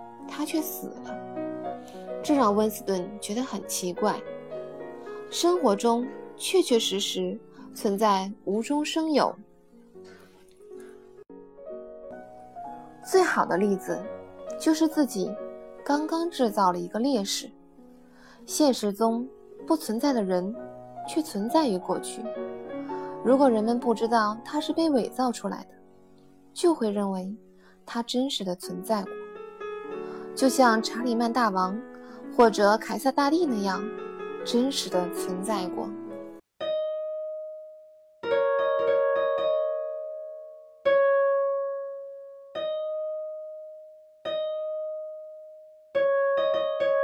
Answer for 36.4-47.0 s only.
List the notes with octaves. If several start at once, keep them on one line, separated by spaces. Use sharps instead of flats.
D#5
A#4
C#5
D#5
A#4
C#5
D#5
D#5
C#5
D#5
D#5
C#5
D#5
D#5
C#5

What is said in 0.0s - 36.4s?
他却死了，这让温斯顿觉得很奇怪。生活中确确实实存在无中生有。最好的例子，就是自己刚刚制造了一个劣势。现实中不存在的人，却存在于过去。如果人们不知道它是被伪造出来的，就会认为它真实的存在过，就像查理曼大王或者凯撒大帝那样真实的存在过。